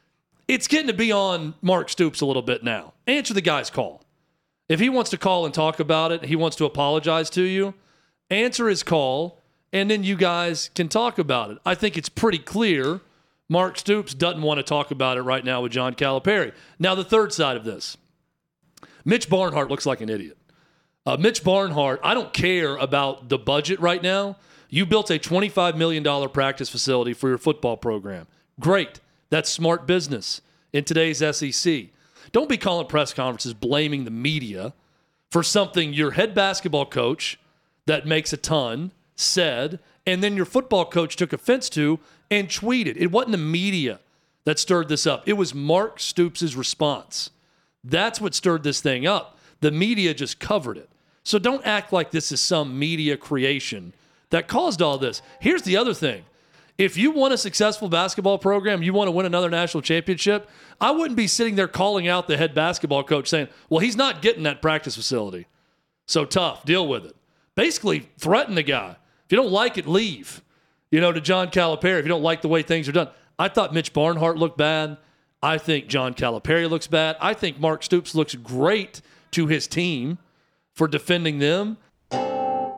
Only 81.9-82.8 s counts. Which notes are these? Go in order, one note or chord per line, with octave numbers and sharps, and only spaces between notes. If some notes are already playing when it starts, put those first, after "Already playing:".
G2 B2 C4 F#4 G#4 A4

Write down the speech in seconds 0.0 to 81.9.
It's getting to be on Mark Stoops a little bit now. Answer the guy's call. If he wants to call and talk about it, he wants to apologize to you, answer his call, and then you guys can talk about it. I think it's pretty clear Mark Stoops doesn't want to talk about it right now with John Calipari. Now, the third side of this Mitch Barnhart looks like an idiot. Uh, Mitch Barnhart, I don't care about the budget right now. You built a $25 million practice facility for your football program. Great. That's smart business in today's SEC. Don't be calling press conferences blaming the media for something your head basketball coach that makes a ton said, and then your football coach took offense to and tweeted. It wasn't the media that stirred this up, it was Mark Stoops' response. That's what stirred this thing up. The media just covered it. So don't act like this is some media creation that caused all this. Here's the other thing. If you want a successful basketball program, you want to win another national championship, I wouldn't be sitting there calling out the head basketball coach saying, well, he's not getting that practice facility. So tough, deal with it. Basically, threaten the guy. If you don't like it, leave. You know, to John Calipari, if you don't like the way things are done. I thought Mitch Barnhart looked bad. I think John Calipari looks bad. I think Mark Stoops looks great to his team for defending them.